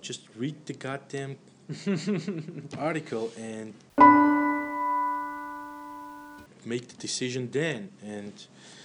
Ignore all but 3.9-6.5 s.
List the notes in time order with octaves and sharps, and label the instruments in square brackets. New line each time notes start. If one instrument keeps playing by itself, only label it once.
[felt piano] D4 B5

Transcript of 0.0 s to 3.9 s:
Just read the goddamn article and